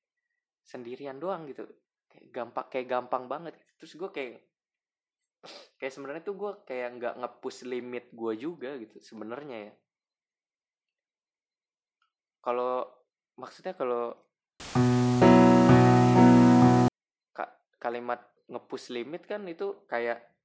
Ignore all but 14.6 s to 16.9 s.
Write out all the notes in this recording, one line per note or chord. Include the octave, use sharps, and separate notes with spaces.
B2
F#3 B3 E4
B2
F#3 B3 E4
B2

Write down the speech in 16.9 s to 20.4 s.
ka, kalimat ngepush limit kan itu kayak